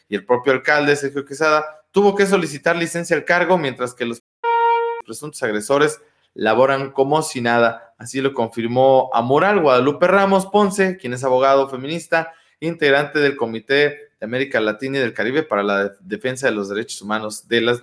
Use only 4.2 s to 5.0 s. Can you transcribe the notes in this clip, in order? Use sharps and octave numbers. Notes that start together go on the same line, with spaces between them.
A#4